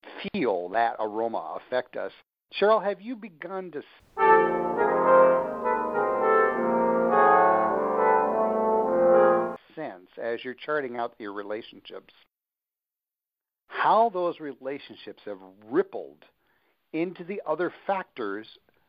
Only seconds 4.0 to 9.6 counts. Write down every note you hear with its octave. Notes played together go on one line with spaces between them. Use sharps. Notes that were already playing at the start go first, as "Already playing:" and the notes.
D#2 D3 F3 G4 A4
F2 C3 D#3 G#3 C4 G#4 A#4
A#4 C5
D#2 D#3 G#3
A4 B4
C#2 B2 G#3 C4 G#4 A#4
G4 A4
C#2 C3 F3 A#3
A2 F#3 A3 C4 F#4 G#4
D2 D3 G3 C4
A4 B4
C2 B2 F#3 A3
A#2 F3 A3 C4
G#4 A#4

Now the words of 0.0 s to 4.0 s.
feel that aroma affect us. Cheryl, have you begun to